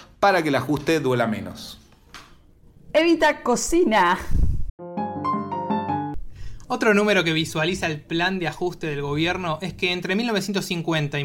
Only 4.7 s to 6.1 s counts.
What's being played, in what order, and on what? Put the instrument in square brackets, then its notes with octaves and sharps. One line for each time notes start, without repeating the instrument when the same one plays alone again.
[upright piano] F3
G2 G#5
D3
C6
G2
F3 A#5
G2 A5
D3 G#5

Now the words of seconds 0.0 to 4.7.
para que el ajuste duela menos. Evita cocina.